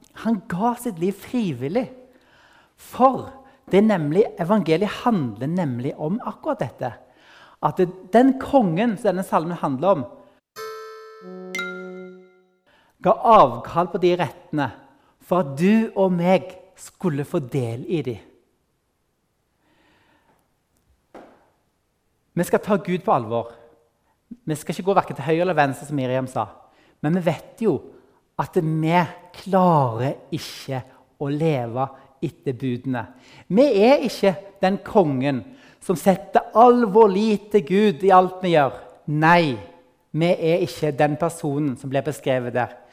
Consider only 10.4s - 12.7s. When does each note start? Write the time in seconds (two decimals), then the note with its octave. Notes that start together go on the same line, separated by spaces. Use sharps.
10.56 A4 C5 D#5
11.23 F#3
11.55 F6 C7